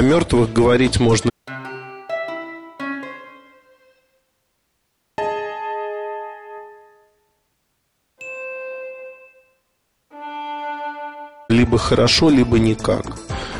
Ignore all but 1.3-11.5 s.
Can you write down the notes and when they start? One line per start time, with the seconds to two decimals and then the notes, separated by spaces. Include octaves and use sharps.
1.47 C3
1.65 G4
2.09 E5
2.28 E4
2.80 C#4
3.03 C5
5.18 G#4 D#5 A5
8.21 C5 E7
10.13 D4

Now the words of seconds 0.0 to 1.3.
мертвых говорить можно